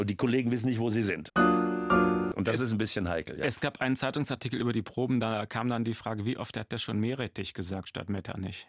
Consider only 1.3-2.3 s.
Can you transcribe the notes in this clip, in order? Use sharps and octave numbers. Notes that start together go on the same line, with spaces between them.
F#3 A#3 D4 F4 D#6 F#6
F#3 A#3 D4 F4 D6 F6